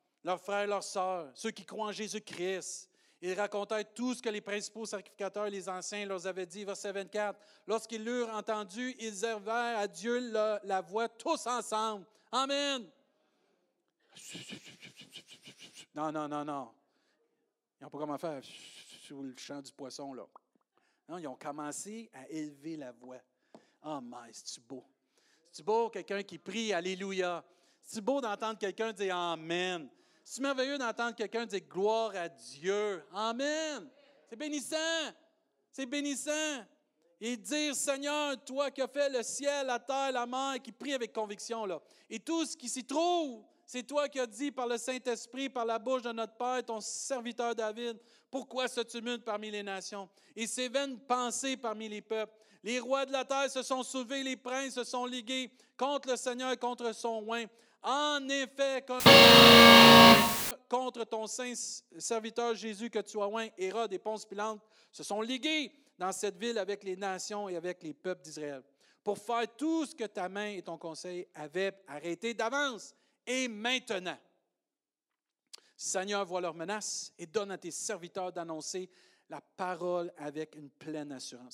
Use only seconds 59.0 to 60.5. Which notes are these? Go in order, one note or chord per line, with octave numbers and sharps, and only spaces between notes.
A#3 C#5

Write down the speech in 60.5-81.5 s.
contre ton saint serviteur Jésus que tu as oint, Hérode et Ponce Pilate se sont ligués dans cette ville avec les nations et avec les peuples d'Israël pour faire tout ce que ta main et ton conseil avaient arrêté d'avance. Et maintenant, Seigneur, vois leurs menaces et donne à tes serviteurs d'annoncer la parole avec une pleine assurance.